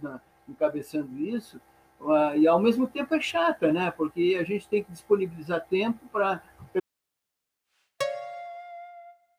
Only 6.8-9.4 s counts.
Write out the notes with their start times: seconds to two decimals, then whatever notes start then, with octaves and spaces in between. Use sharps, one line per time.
8.00 C#5 D5 F5